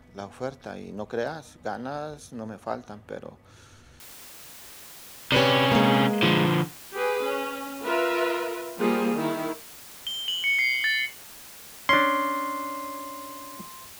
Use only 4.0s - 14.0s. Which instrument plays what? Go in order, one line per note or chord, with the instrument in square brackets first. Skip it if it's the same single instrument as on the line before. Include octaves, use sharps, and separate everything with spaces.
[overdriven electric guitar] C3 C#4 [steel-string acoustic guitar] G4 B4 D5
[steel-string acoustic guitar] G#3 A#3
[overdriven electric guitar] D3 F3
[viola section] G4 G#4 B4
C#4
F4 A#4 B4 E5
F3 G3 A#3 G#4
D#3 E4
[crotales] G7
F#7
C#7
C7
A6
[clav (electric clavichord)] C#4 D4 [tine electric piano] C6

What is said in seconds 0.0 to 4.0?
la oferta y no creas, ganas no me faltan, pero